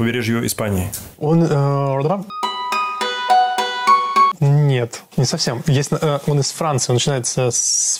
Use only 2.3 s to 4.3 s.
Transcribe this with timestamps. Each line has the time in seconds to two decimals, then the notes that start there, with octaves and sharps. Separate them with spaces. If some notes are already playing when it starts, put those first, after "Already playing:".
Already playing: D#6
2.43 B5
2.72 D#6
3.01 B4
3.30 F#5
3.58 B4
3.87 C#6
4.16 C#6